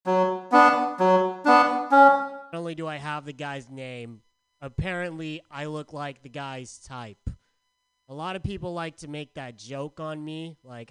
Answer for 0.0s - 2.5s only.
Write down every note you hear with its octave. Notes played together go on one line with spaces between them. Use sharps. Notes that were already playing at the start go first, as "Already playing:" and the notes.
F#3
B3 D4
F#3
B3 D4
C#4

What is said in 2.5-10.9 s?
only do I have the guy's name, apparently I look like the guy's type. A lot of people like to make that joke on me, like,